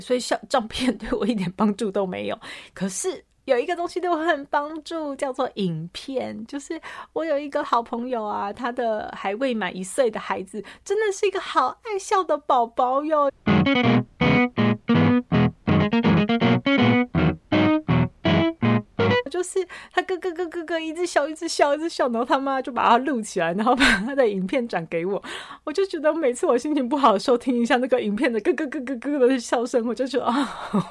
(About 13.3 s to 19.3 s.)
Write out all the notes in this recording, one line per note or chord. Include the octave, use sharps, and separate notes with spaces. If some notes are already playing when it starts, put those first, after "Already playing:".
F#2 D#3 F#3 G#3
C#4
B3
B2 G#3 A#3
E2 C#3 G#3 B3
A#2 G#3
A#3
G#2 E3 G#3 B3
E2 B2 G#3
F#2 D#3 G#3 A#3
G#3
A#3
F#2 E3 G#3 A#3
G#3
A#3
B2 F#3 A#3
C#4
A#2 G#3 B3
E2 D#3 F#3
G#2 F#3 D#4
E2 B2 F#3
F#2 E3 G#3 E4
A#2 G#3
G#2 F#3 A#4
B4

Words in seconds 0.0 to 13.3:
所以小照片对我一点帮助都没有。可是有一个东西对我很帮助，叫做影片。就是我有一个好朋友啊，他的还未满一岁的孩子，真的是一个好爱笑的宝宝哟。